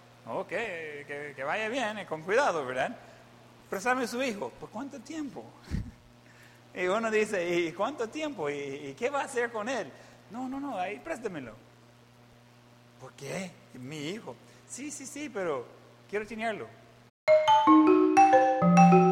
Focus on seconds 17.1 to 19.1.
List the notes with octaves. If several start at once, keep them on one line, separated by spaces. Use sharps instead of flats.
D#5
A5
D#4
F#4
G5
C5
F3
G5
F#4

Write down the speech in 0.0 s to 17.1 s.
Ok, que, que vaya bien, con cuidado, ¿verdad? Prestarme su hijo. ¿Por cuánto tiempo? Y uno dice, ¿y cuánto tiempo? ¿Y, qué va a hacer con él? No, no, no, ahí préstemelo. ¿Por qué? Mi hijo. Sí, sí, sí, pero quiero tenerlo.